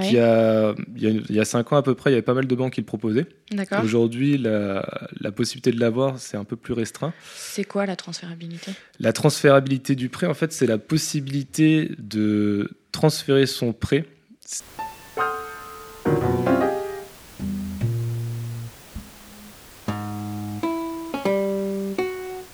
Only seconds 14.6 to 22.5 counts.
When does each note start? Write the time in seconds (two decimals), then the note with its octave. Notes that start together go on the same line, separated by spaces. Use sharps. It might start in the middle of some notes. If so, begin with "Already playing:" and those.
14.79 A5
15.17 A4 F#5 C6 D#6 F6 G6
16.05 C#2 A#2 D3 D#3 F#3 A#3
16.21 F#1 F2 B2
16.46 G3 C4 C#4 E4 F4 G4
16.60 G4 G#4 D#5 F5
17.40 E2 G3
17.81 A#2
18.95 G#3
19.88 G#2
20.63 E4
21.14 C#4
21.25 G3
21.98 F#4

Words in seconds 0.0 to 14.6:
qu'il y a il y a il y a cinq ans à peu près, il y avait pas mal de banques qui le proposaient. D'accord. Aujourd'hui, la, la possibilité de l'avoir, c'est un peu plus restreint. C'est quoi la transférabilité? La transférabilité du prêt, en fait, c'est la possibilité de transférer son prêt